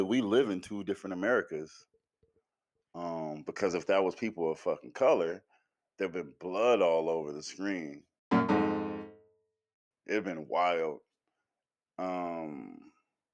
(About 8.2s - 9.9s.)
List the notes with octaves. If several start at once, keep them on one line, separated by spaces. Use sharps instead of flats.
F#2 A#2
F2 G#2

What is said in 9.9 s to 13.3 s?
It'd been wild. Um,